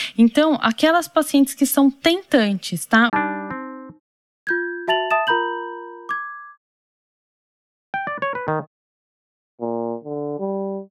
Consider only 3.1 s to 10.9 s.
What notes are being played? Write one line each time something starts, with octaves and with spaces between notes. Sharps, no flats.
G3 D4 D#4
C4
F4 G6 G#6
F#4 E5 A5 A6 F7 F#7
E5 A5 D#6 A6 E7
F4 A#4 A#5 B5 G6 F#7
D6 G#6
G5
D5
C#5
B4
D#3
A#2
D3
G3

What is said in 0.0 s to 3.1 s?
Então, aquelas pacientes que são tentantes, tá?